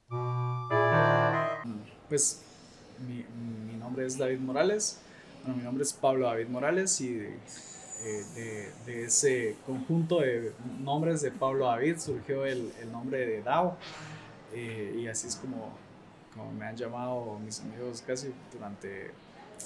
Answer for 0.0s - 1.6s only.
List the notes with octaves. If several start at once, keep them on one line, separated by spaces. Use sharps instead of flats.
B2 D6
A#2 E4 G#4 D5
D#3 D4 F#4 C5
D#5 E5 C6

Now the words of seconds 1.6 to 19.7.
pues mi, nombre es David Morales. Bueno, mi nombre es Pablo David Morales y de, eh, de, ese conjunto de nombres de Pablo David surgió el, el nombre de Dao. Eh, y así es como, como, me han llamado mis amigos casi durante